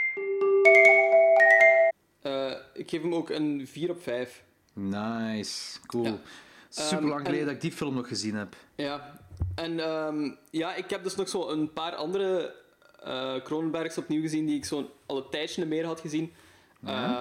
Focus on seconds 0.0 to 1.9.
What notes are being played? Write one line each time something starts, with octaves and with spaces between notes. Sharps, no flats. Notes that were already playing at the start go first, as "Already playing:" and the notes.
Already playing: C7
G4
G4
E5 C#7
C7
G5 C#7
E5
G5 A#6
B6
E5 C7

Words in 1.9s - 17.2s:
Eh, ik geef hem ook een 4 op 5. Nice, cool. Ja. Super lang geleden en- dat ik die film nog gezien heb. Ja, en ja, ik heb dus nog zo een paar andere eh Cronenbergs opnieuw gezien die ik zo al een tijdje meer had gezien. Ja.